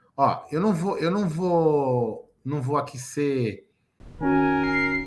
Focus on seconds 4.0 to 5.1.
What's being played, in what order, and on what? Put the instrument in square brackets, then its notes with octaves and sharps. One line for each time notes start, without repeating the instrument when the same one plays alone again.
[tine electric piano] D#3 C#4 F#4 [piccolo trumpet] A#4 [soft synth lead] G#5
[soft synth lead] C7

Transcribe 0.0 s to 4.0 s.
Ó, eu não vou, eu não vou, não vou aqui ser